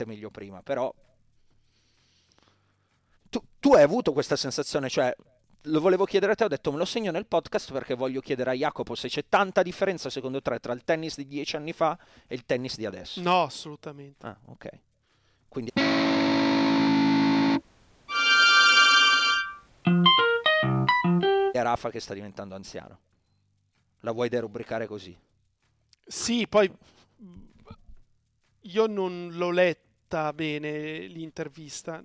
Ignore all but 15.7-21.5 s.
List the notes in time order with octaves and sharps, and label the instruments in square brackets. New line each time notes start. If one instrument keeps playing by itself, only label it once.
[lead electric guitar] C#4 E4
[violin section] D6 F6 G6
[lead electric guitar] F3
C6
A#4
D#5
C2
B5
F3
G4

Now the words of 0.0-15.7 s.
meglio prima, però tu, tu hai avuto questa sensazione, cioè lo volevo chiedere a te, ho detto me lo segno nel podcast perché voglio chiedere a Jacopo se c'è tanta differenza secondo te tra il tennis di dieci anni fa e il tennis di adesso. No, assolutamente. Ah, ok. Quindi